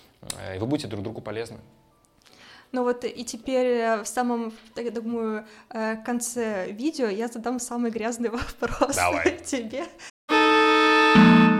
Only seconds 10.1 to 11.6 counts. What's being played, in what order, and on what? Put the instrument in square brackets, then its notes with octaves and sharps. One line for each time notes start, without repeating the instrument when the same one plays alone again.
[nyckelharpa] D#4 A4
[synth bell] F3 G#3 A#3